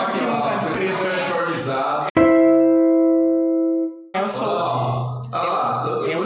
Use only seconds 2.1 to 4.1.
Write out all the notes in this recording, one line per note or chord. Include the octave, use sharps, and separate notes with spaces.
E4 C5 E5